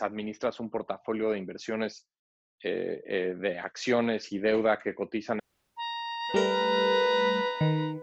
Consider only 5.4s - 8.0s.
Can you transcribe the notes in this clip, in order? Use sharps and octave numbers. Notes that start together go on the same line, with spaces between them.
A#5
G3 A3 A#4 B4
D#3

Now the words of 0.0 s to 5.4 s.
administras un portafolio de inversiones eh, de acciones y deuda que cotizan